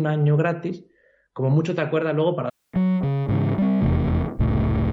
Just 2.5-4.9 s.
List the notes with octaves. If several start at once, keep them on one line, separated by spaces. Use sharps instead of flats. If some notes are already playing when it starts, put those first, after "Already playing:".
F#3
C#3
G#2 C#3 E3
G3 C4
F1 E2 C3 A3
F1 C#2 A2 A3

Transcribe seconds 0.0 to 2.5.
un año gratis, como mucho te acuerdas luego para